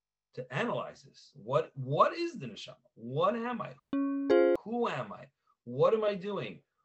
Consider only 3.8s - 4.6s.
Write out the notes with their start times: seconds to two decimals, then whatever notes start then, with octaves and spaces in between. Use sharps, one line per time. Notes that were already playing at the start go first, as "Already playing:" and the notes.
3.93 C#4
4.30 F4 G#4 C5